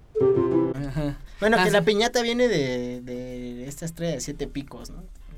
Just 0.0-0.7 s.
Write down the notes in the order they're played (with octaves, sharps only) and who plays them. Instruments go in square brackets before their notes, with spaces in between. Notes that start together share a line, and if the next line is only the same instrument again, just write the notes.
[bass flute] A4
[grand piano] C3 [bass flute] G4
[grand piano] C3 [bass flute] F4
[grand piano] E3 [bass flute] E4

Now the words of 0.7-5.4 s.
Ajá. Bueno, Ah, que sí. la piñata viene de, de esta estrella de siete picos, ¿no?